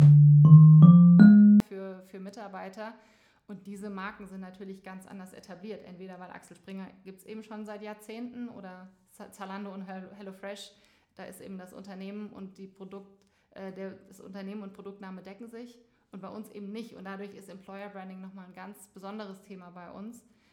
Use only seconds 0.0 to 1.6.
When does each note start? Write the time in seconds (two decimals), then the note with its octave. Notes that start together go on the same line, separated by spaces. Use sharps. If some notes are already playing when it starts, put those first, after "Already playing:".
Already playing: D3
0.45 D#3
0.82 F3
1.20 G#3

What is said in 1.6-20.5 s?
für, für Mitarbeiter. Und diese Marken sind natürlich ganz anders etabliert. Entweder weil Axel Springer gibt es eben schon seit Jahrzehnten oder Zalando und HelloFresh, da ist eben das Unternehmen und die Produkt, äh, das Unternehmen und Produktname decken sich. und bei uns eben nicht. Und dadurch ist Employer Branding nochmal ein ganz besonderes Thema bei uns,